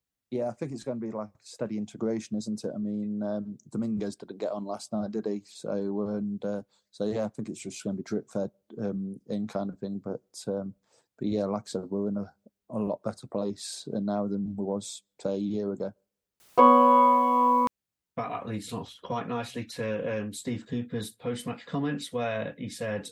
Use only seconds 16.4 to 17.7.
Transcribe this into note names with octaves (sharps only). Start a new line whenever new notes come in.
B3 C#5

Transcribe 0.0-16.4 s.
Yeah, I think it's going to be like steady integration, isn't it? I mean, um, Dominguez didn't get on last night, did he? So and uh, so yeah, I think it's just going to be drip fed um, in kind of thing. But um, but yeah, like I said, we're in a, a lot better place now than we was say a year ago.